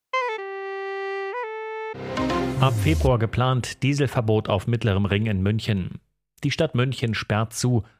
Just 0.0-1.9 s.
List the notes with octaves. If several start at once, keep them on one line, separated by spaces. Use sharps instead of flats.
C5
B4
A4
G4
B4
A4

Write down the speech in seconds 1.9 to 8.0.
Ab Februar geplant Dieselverbot auf mittlerem Ring in München. Die Stadt München sperrt zu.